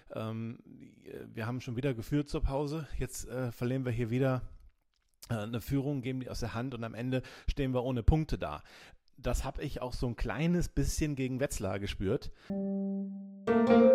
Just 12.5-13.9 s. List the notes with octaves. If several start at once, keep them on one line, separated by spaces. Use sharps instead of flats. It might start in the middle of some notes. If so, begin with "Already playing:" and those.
Already playing: G3
A3 A#3
A#3 C4